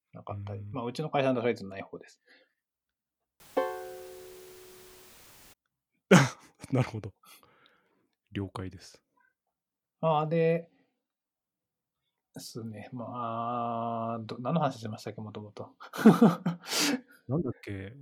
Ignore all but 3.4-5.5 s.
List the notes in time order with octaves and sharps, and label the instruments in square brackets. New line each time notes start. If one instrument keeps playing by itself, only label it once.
[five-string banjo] F#4 A4 C5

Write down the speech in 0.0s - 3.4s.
なかったり。うんまあ、うちの会社のとりあえずない方です。